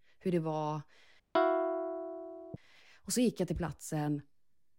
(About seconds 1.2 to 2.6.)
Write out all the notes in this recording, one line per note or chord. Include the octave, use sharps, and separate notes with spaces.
E4 F#4 F5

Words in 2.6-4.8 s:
Och så gick jag till platsen